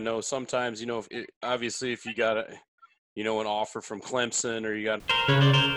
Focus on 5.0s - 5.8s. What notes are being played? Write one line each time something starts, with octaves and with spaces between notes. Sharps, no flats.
A#4 C5
C#3 B4 C#5
C5 D5
A#4 C5